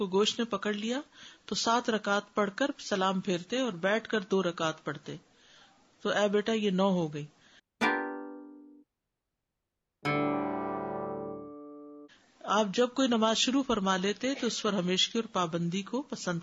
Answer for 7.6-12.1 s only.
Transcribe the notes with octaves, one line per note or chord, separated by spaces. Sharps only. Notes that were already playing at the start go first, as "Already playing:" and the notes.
B3 D4 F4 G4 A#4 B4
D2 A2 D3 G3